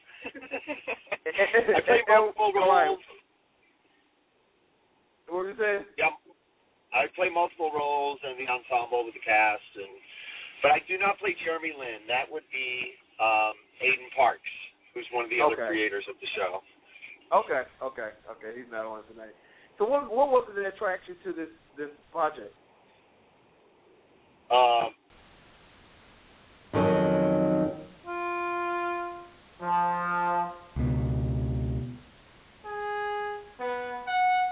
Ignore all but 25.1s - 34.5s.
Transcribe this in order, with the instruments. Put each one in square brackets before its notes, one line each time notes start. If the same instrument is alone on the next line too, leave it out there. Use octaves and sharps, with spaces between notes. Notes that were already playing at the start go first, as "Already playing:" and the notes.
[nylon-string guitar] F2 D#3 F#3 C#4
[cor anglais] F4
[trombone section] F3
[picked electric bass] C#2 B2
[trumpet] G#4
B3
F#5